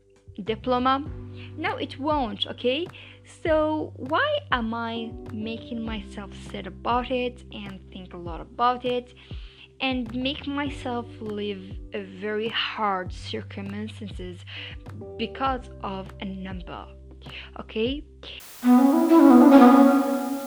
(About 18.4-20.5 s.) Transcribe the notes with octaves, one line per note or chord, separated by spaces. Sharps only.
B3
C#4
E4
E4
C#4
B3
D4
C#4
B3
C#4